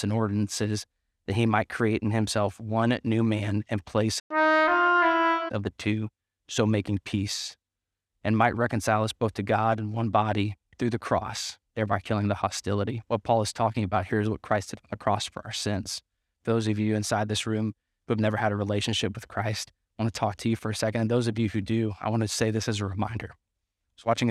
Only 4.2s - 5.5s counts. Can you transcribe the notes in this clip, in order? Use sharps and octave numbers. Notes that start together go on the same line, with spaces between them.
D#4
F4
E4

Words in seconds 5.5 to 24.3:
of the two, so making peace and might reconcile us both to God in one body through the cross, thereby killing the hostility. What Paul is talking about here is what Christ did on the cross for our sins. Those of you inside this room who have never had a relationship with Christ, I want to talk to you for a second. And those of you who do, I want to say this as a reminder. I was watching